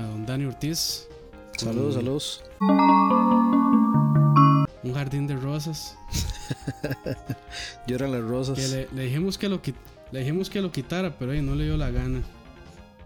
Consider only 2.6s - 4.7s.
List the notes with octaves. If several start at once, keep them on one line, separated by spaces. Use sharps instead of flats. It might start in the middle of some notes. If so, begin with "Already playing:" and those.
Already playing: G3 A5 C#6
C#4
A#5 D6
C#4
A#3
A#3
C#4
A3
D3
D3
C#4 C#6 E6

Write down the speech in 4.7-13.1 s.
Un jardín de rosas. Lloran las rosas. Que le, dijimos que lo, le dijimos que lo quitara, pero ahí no le dio la gana.